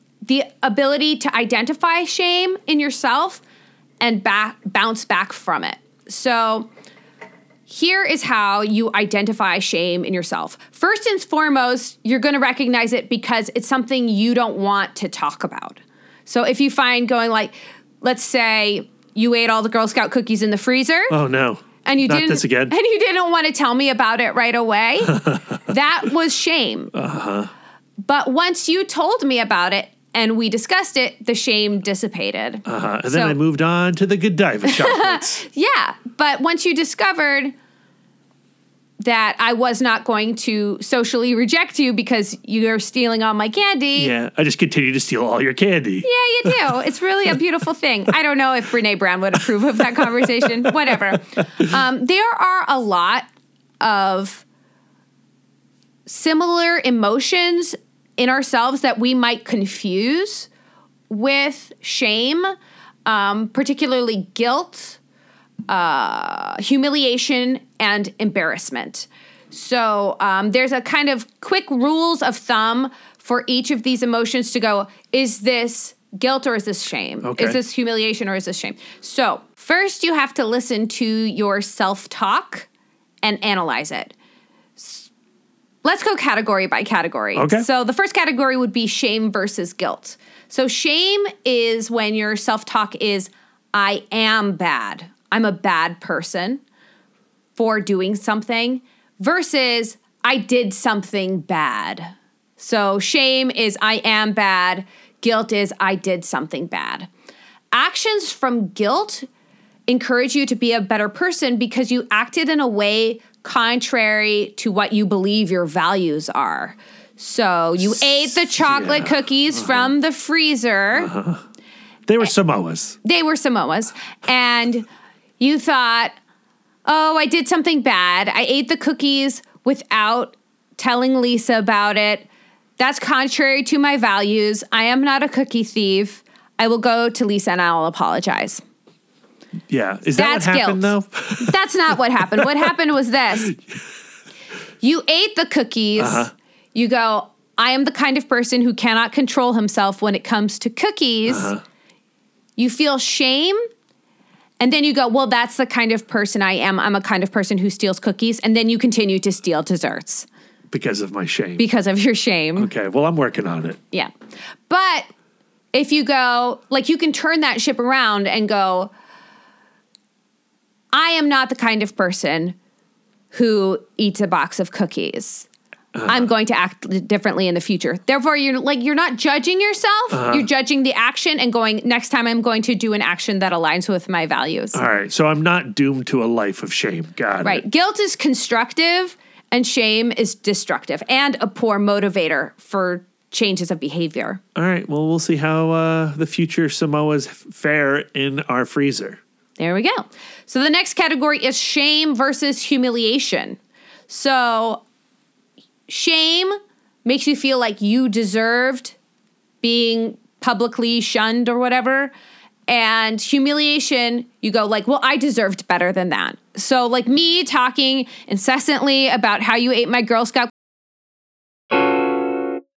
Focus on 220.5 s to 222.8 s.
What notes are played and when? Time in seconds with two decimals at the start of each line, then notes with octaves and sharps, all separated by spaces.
221.71 C#4 F4 F#4 A4 B4 C#5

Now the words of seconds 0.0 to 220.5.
the ability to identify shame in yourself and back bounce back from it. So here is how you identify shame in yourself. First and foremost, you're going to recognize it because it's something you don't want to talk about. So if you find going like, let's say you ate all the Girl Scout cookies in the freezer Oh, no. and you Not didn't this again. and you didn't want to tell me about it right away, that was shame. Uh-huh. But once you told me about it and we discussed it, the shame dissipated. Uh, huh. and So- then I moved on to the Godiva chocolates. Yeah, but once you discovered that I was not going to socially reject you because you're stealing all my candy. yeah, I just continue to steal all your candy. Yeah, you do. It's really a beautiful thing. I don't know if Brene Brown would approve of that conversation. Whatever. Um, there are a lot of similar emotions in ourselves that we might confuse with shame, um, particularly guilt, uh, humiliation, and embarrassment. So um, there's a kind of quick rules of thumb for each of these emotions to go, is this guilt or is this shame? Okay. Is this humiliation or is this shame? So first you have to listen to your self-talk and analyze it. Let's go category by category. Okay. So the first category would be shame versus guilt. So shame is when your self-talk is I am bad. I'm a bad person for doing something versus I did something bad. So shame is I am bad, guilt is I did something bad. Actions from guilt encourage you to be a better person because you acted in a way contrary to what you believe your values are. So you ate the chocolate yeah, cookies uh-huh. from the freezer. Uh-huh. They were Samoas. They were Samoas. And you thought, oh, I did something bad. I ate the cookies without telling Lisa about it. That's contrary to my values. I am not a cookie thief. I will go to Lisa and I'll apologize. Yeah. Is that That's what happened guilt. though? That's not what happened. What happened was this you ate the cookies. Uh-huh. You go, I am the kind of person who cannot control himself when it comes to cookies. Uh-huh. You feel shame. And then you go, well, that's the kind of person I am. I'm a kind of person who steals cookies. And then you continue to steal desserts because of my shame. because of your shame. okay. Well, I'm working on it. Yeah. But if you go, like, you can turn that ship around and go, I am not the kind of person who eats a box of cookies. I'm going to act differently in the future. Therefore, you're like, you're not judging yourself. You're judging the action and going, next time I'm going to do an action that aligns with my values. All right. So I'm not doomed to a life of shame. God. Right. it. Guilt is constructive and shame is destructive and a poor motivator for changes of behavior. All right. Well, we'll see how uh, the future Samoas fare in our freezer. There we go. So the next category is shame versus humiliation. So shame makes you feel like you deserved being publicly shunned or whatever. And humiliation, you go like, well, I deserved better than that. So, like me talking incessantly about how you ate my Girl Scout